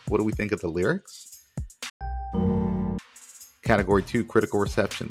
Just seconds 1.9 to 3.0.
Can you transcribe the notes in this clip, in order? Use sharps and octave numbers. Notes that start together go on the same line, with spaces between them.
B1 G5
G#1 F#2 F#3 A3 A#4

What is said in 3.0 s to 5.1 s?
Category two, critical reception.